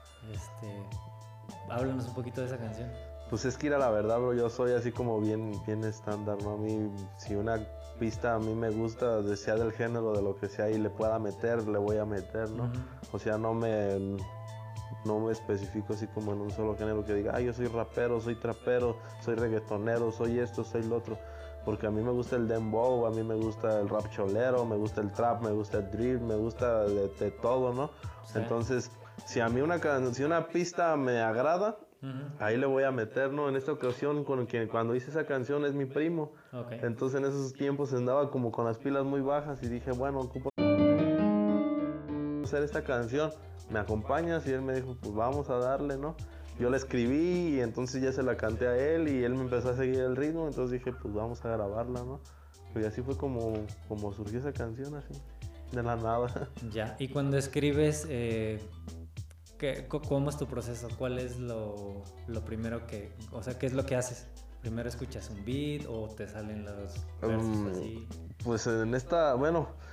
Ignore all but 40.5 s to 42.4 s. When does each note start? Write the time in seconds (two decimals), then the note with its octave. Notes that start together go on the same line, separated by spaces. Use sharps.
40.58 G#2 D4 D5
40.78 D4 D5
40.88 D#3
40.98 D#4 D#5
41.18 G#3
41.48 D4
41.78 D2
42.08 D3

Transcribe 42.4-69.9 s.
hacer esta canción. ¿Me acompañas? Y él me dijo, pues vamos a darle, ¿no? Yo la escribí y entonces ya se la canté a él y él me empezó a seguir el ritmo. Entonces dije, pues vamos a grabarla, ¿no? Y así fue como, como surgió esa canción, así, de la nada. Ya, y cuando escribes... Eh ¿Cómo es tu proceso? ¿Cuál es lo, primero que, o sea, qué es lo que haces? ¿Primero escuchas un beat o te salen los versos mm, así? Pues en esta, bueno,